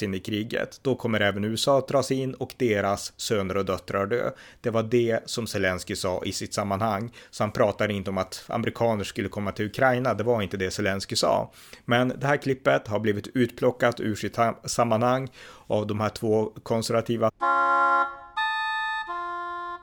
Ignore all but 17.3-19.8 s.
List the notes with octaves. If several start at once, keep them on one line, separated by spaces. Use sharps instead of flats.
C#4 F4
A5 D#6
F4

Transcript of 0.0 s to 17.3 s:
in i kriget, då kommer även USA att dras in och deras söner och döttrar dö. Det var det som Zelenskyj sa i sitt sammanhang. Så han pratade inte om att amerikaner skulle komma till Ukraina, det var inte det Zelenskyj sa. Men det här klippet har blivit utplockat ur sitt sammanhang av de här två konservativa